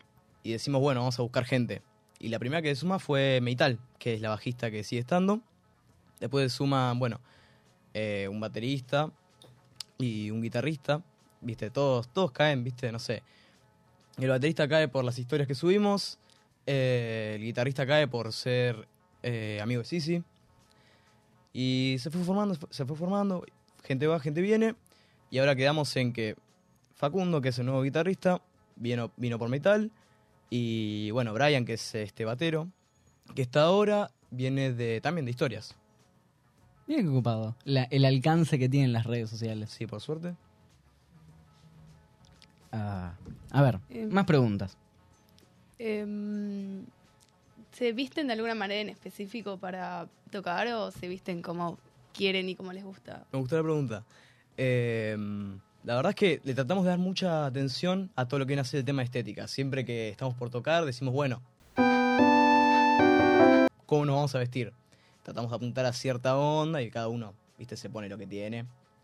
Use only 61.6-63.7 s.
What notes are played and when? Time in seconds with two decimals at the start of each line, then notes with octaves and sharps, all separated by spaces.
61.78 B3 G5
62.19 B3 D4 A5
62.99 D4 F#4 G5
63.19 D4 F#4
63.34 F#4
63.39 C4 E4